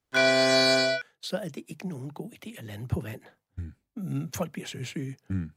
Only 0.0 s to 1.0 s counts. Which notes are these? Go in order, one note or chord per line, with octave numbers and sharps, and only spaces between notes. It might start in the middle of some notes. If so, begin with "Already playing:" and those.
C3 B4 E5 F#6 D7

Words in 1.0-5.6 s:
så er det ikke nogen god idé at lande på vand. Mm. folk bliver søsyge mm.